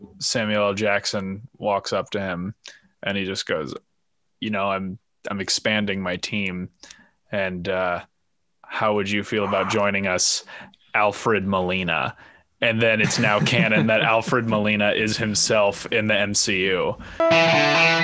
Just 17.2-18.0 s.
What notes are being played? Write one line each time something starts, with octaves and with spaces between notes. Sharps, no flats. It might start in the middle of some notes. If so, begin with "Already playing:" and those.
Already playing: E4
E3
E3
D3
E3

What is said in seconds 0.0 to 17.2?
Samuel L. Jackson walks up to him and he just goes, "You know, I'm I'm expanding my team and uh how would you feel about joining us, Alfred Molina? And then it's now canon that Alfred Molina is himself in the MCU,